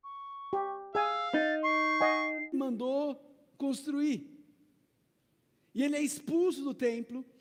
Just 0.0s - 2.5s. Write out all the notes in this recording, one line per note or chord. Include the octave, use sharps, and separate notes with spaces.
C#6
G4
G#4 F5 G#5 E6
D#4 A6
C#6 C7
D#5 F#5 G#5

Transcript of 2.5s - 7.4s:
mandou construir. E ele é expulso do templo,